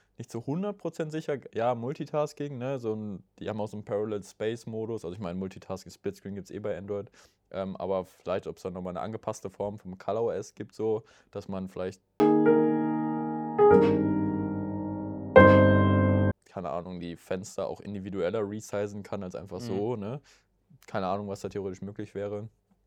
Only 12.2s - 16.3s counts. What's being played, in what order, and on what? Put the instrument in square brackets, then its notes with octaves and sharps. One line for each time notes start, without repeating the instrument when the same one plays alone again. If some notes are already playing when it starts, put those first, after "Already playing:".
Already playing: [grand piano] D#3 A#3 D#4 [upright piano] G#4
[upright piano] A#4
G#4
[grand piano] G#1 G2 D#3 [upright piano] A#4
[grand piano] G1 G2 G3 C4 D#4 [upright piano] C5